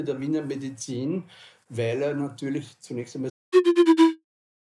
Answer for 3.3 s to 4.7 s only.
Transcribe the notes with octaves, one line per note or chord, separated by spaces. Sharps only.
F#4
F4
F4
E4
E4